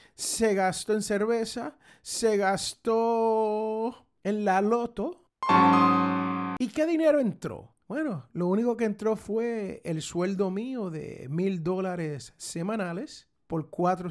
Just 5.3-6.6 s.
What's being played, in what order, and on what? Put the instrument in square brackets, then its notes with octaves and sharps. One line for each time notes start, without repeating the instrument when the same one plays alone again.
[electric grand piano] C6
G#2 F#3 C#4 A5 C#6
C6 D#6